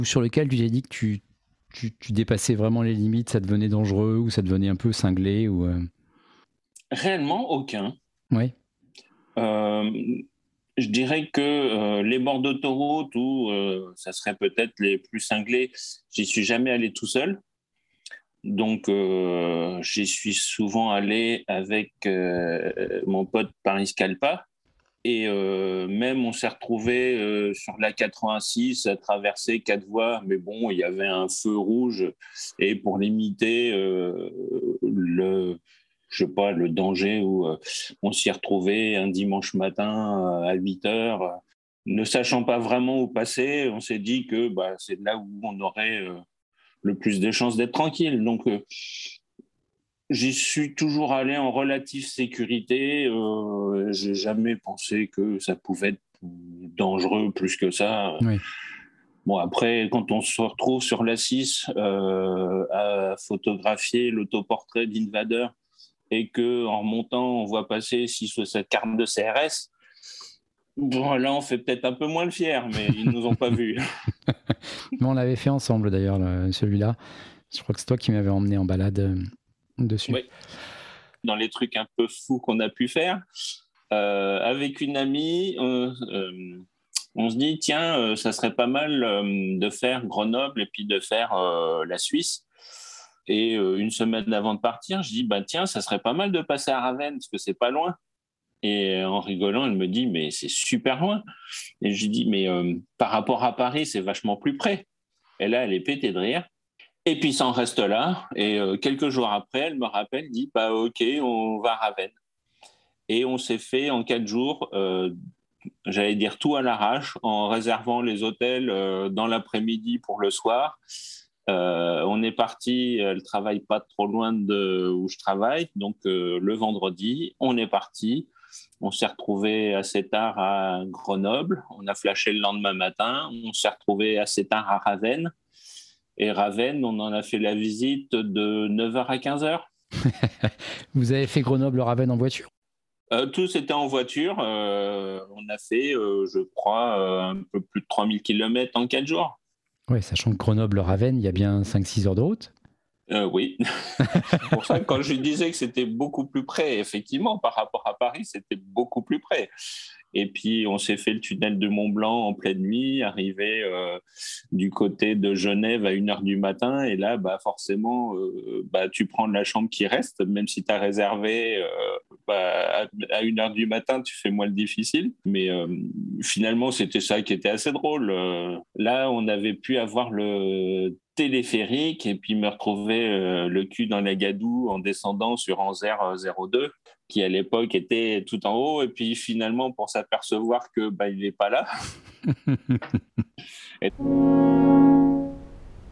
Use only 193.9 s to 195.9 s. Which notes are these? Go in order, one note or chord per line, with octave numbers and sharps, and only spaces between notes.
B2 E3 A3 A#3 C#4